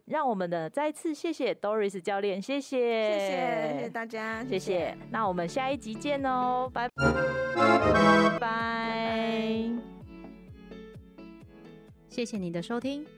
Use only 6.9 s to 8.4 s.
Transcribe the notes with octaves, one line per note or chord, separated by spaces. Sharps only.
D#2 C#3 F6
C5
A2 C#4 F4 F5 E6
D#2 G#2 D#5
E3 G#3 E5 C#6 G6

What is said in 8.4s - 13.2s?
拜拜。谢谢你的收听。